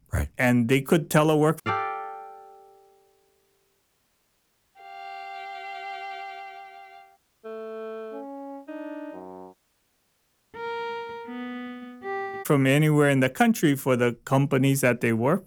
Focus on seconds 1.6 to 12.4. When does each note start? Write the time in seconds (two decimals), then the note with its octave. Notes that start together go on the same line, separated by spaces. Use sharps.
1.66 G4 A4 D5 F5
4.82 G4 F5
7.45 A3
8.13 C#4
8.68 D4 D#4
9.13 F#2
10.56 A#4
11.27 B3
12.03 G4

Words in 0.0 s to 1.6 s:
Right. And they could telework